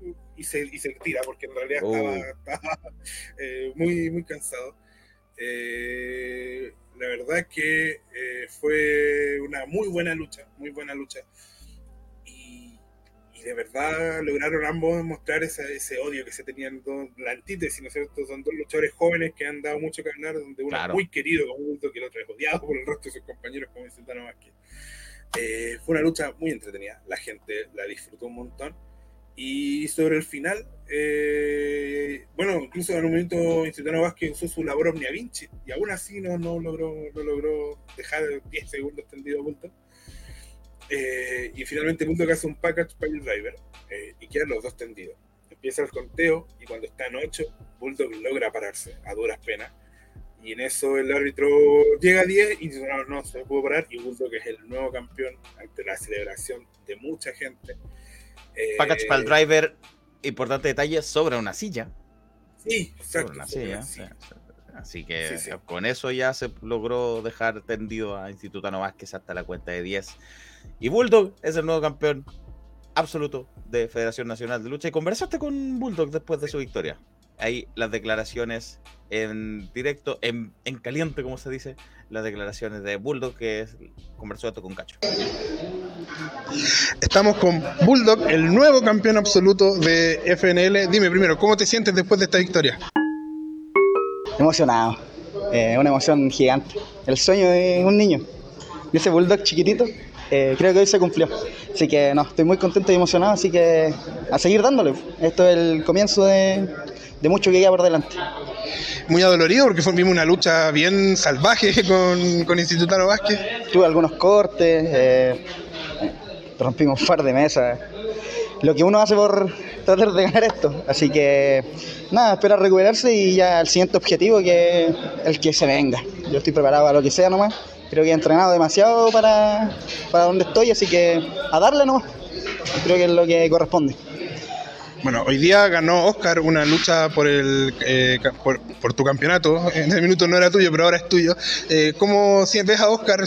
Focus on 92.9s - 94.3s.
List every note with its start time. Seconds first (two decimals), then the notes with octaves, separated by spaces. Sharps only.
92.96 D#4
93.76 G4
93.95 A#4